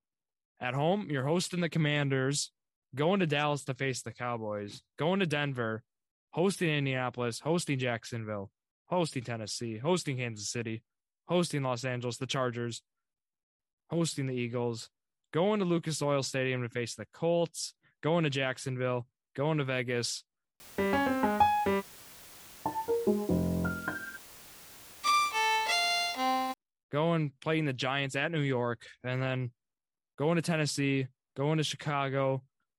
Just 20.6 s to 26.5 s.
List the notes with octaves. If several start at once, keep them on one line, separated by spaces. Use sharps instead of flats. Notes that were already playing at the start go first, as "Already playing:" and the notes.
G3
C#4
C4
G#3
G#5
G3
A5
A#4
G#3
F1
F6
G6
D6
A4
F5
C4